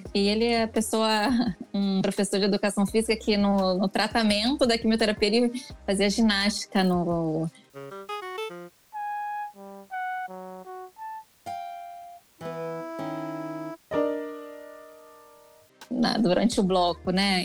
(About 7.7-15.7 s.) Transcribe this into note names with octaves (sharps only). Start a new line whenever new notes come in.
C#3
G3
G#4
F#4
A4
F3
G#5
G3
F#5
F#3
F#4
A5
F5 G5
E3 B3 E4
D#3 C#4
D4 A#4 D5 D#5